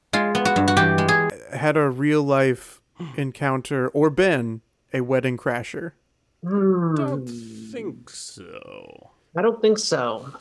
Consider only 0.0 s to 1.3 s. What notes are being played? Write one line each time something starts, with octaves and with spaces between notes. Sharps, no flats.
G#3 F4
B3
F#4
G2
F#4
E3 G4
G#3
G#4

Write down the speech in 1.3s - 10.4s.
had a real life encounter or been a wedding crasher? Don't think so. I don't think so.